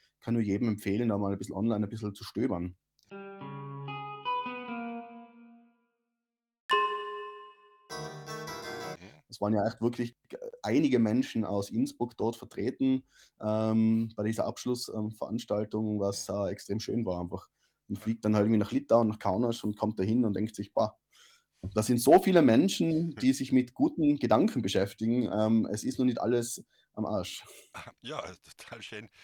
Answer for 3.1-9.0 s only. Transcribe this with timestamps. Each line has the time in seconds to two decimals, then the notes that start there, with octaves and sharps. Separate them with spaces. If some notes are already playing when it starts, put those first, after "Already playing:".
3.11 G3
3.41 C#3
3.88 G#4
4.25 B4
4.46 B3
4.68 A#3
6.70 G#4 C6 A6
7.90 D2 D#3 B5 C#6 D#6
8.05 G3
8.27 D#3 A3 A5 C#6
8.47 G2 A#2 E4 A#4 B4
8.62 G2 B2 A#3 D#4 F4
8.80 D#3 F#3 G#3 B3 E4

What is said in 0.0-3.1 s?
Kann nur jedem empfehlen, da mal ein bisschen online ein bisschen zu stöbern.